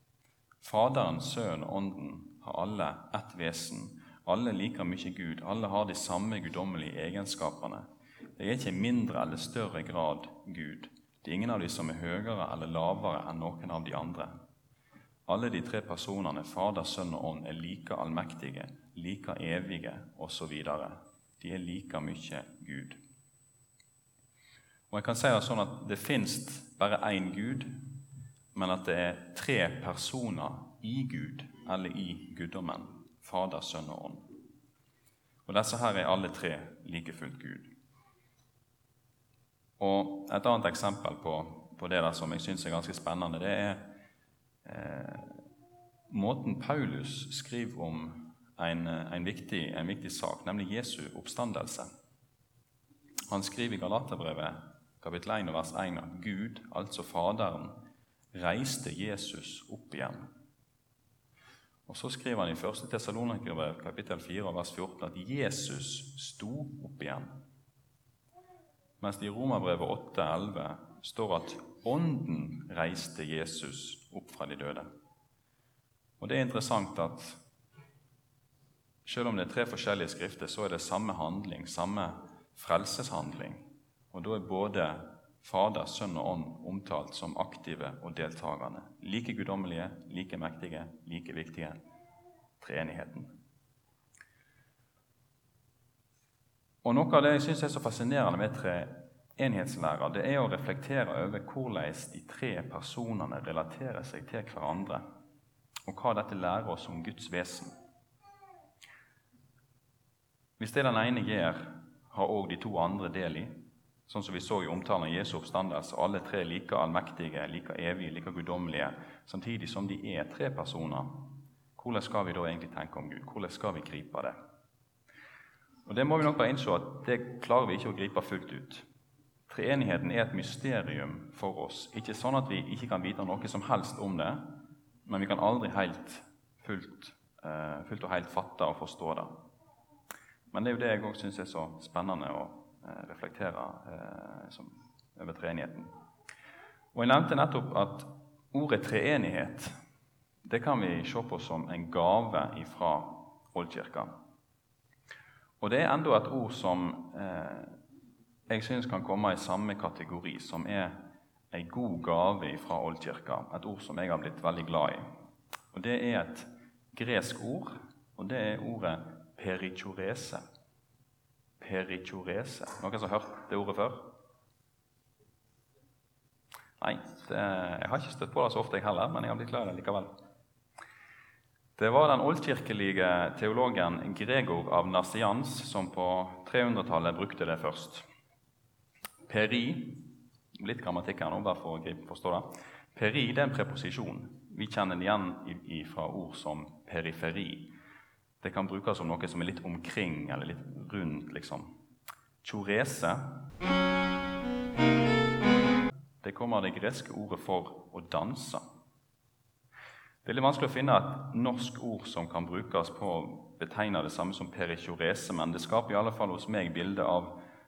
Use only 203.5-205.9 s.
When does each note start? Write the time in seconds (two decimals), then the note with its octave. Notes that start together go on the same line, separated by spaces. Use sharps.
203.60 F#3 C#4
204.41 B3
204.76 C3 A#3 D#4
205.06 A4
205.41 G#3 B3 C4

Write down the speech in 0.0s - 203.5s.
Faderen, Sønnen og Ånden har alle ett vesen. Alle liker mye Gud. Alle har de samme guddommelige egenskapene. De er ikke i mindre eller større grad Gud. Det er ingen av de som er høyere eller lavere enn noen av de andre. Alle de tre personene, Fader, Sønn og Ånd, er like allmektige, like evige osv. De er like mye Gud. Og jeg kan si det sånn at det fins bare én Gud, men at det er tre personer i Gud, eller i guddommen. Fader, Sønn og Ånd. Og disse her er alle tre like fullt Gud. Og Et annet eksempel på, på det der som jeg syns er ganske spennende, det er eh, måten Paulus skriver om en, en, viktig, en viktig sak, nemlig Jesu oppstandelse. Han skriver i Galaterbrevet kapittel 1 vers 1 at Gud, altså Faderen, reiste Jesus opp igjen. Og Så skriver han i 1. Tessalonikerbrev kapittel 4 vers 14 at Jesus sto opp igjen. Mens det i Romerbrevet 8,11 står at Ånden reiste Jesus opp fra de døde. Og Det er interessant at selv om det er tre forskjellige skrifter, så er det samme handling, samme frelseshandling. Og da er både Fader, Sønn og Ånd omtalt som aktive og deltakende. Like guddommelige, like mektige, like viktige. Treenigheten. Og Noe av det jeg syns er så fascinerende med treenighetslæra, det er å reflektere over hvordan de tre personene relaterer seg til hverandre, og hva dette lærer oss om Guds vesen. Hvis det den ene gjør, har òg de to andre del i, Sånn som vi så i omtalen av Jesu oppstandelse. Alle tre like allmektige, like evige, like guddommelige, samtidig som de er tre personer. Hvordan skal vi da egentlig tenke om Gud? Hvordan skal vi gripe det? Og Det må vi nok bare innse at det klarer vi ikke å gripe fullt ut. Treenigheten er et mysterium for oss. Ikke sånn at vi ikke kan vite noe som helst om det, men vi kan aldri helt fullt, uh, fullt og helt fatte og forstå det. Men det er jo det jeg òg syns er så spennende. og Eh, reflektere eh, som, over treenigheten. Og Jeg nevnte nettopp at ordet treenighet det kan vi se på som en gave fra Oldkirka. Og det er enda et ord som eh, jeg syns kan komme i samme kategori, som er en god gave fra Oldkirka. Et ord som jeg har blitt veldig glad i. Og Det er et gresk ord, og det er ordet perichorese perichorese. Noen som har hørt det ordet før? Nei, det, jeg har ikke støtt på det så ofte, jeg heller, men jeg har blitt glad i det likevel. Det var den oldkirkelige teologen Gregor av Nassians som på 300-tallet brukte det først. Peri Litt grammatikk her nå, bare for å forstå det. Peri det er en preposisjon. Vi kjenner det igjen fra ord som periferi. Det kan brukes som noe som er litt omkring eller litt rundt. liksom. Chorese